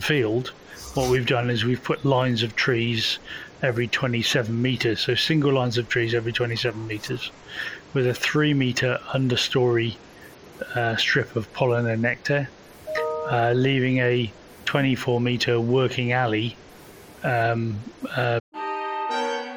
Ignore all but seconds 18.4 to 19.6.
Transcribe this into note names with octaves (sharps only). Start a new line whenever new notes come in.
D#4 G4 D#5 A5
B3 C#4 A#4 C#5 G5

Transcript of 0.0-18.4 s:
field, what we've done is we've put lines of trees every 27 meters, so single lines of trees every 27 meters, with a three meter understory uh, strip of pollen and nectar, uh, leaving a 24 meter working alley um, uh,